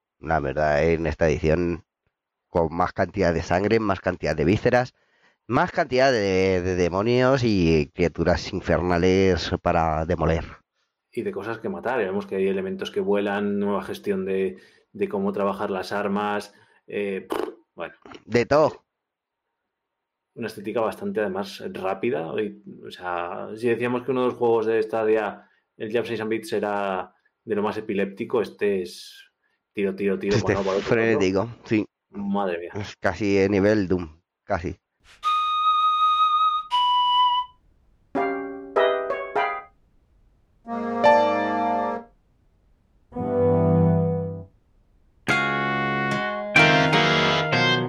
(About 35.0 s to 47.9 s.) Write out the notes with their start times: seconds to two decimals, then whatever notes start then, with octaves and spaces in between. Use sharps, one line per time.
35.24 D#6
36.71 B5
38.15 C#4 G4 F5
38.76 G4 G#4 B4 D#5 E5
39.10 C#5
39.36 G#4 F5 G5 B5
40.67 G#2 A#3
41.04 D5 A5
43.15 G2 E3 B3
45.28 C#2 F#4 G#4 F5 G#5
46.11 G#3
46.56 C#2 D#3 C4 F4 A#4 E5 F5 G5
46.93 F#3 A#3 D#4 E4 G#4
47.53 B2 F3 F#3 C5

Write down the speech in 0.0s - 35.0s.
La verdad, en esta edición, con más cantidad de sangre, más cantidad de vísceras, más cantidad de, de demonios y criaturas infernales para demoler. y de cosas que matar. Vemos que hay elementos que vuelan, nueva gestión de, de cómo trabajar las armas. eh, bueno, De todo. una estética bastante además rápida. o sea, si decíamos que uno de los juegos de Stadia, el Jam 6 Bits, era de lo más epiléptico, este es tiro, tiro, tiro. Este otro lado. frenético, sí, Madre mía. es casi de nivel Doom, casi.